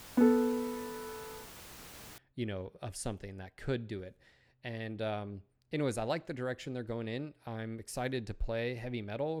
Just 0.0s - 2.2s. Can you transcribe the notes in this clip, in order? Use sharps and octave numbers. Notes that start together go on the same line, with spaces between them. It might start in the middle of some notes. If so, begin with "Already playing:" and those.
B3 A4